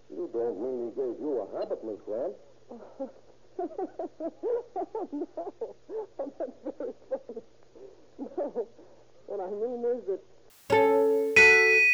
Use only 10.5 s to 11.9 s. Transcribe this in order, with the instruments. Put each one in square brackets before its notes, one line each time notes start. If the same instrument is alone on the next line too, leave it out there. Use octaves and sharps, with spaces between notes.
[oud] C#4 A4
[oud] F#4 A4 [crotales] B6 D#7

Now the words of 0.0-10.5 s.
You don't mean he gave you a habit, Miss Grant. oh, no. Oh, that's very funny. No. What I mean is that,